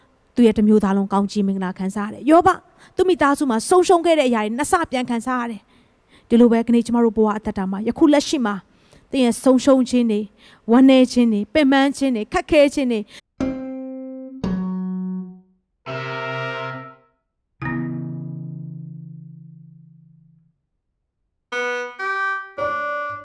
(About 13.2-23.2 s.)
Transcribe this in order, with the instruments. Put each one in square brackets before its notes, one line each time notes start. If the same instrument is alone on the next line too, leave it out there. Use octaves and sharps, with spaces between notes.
[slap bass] C4
F#3
[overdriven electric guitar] C3 [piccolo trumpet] A#4 [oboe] E5
[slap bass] C#3 E3 [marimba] B3 E4
[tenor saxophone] B3
G4
[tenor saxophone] D4 [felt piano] C#5 D5